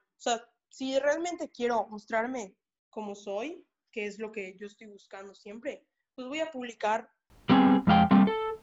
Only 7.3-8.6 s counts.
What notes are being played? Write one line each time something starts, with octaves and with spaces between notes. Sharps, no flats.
G3 B3 C4 G#4
F2 G#3 F5 G5
G3 A3 A#3 C4
A4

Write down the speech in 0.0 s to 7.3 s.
O sea, si realmente quiero mostrarme como soy, que es lo que yo estoy buscando siempre, pues voy a publicar